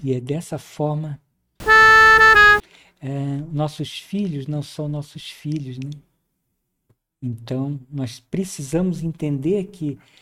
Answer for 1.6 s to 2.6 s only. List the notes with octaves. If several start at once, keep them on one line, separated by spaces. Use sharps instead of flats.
A4
A4
G#4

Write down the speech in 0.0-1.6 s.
E é dessa forma.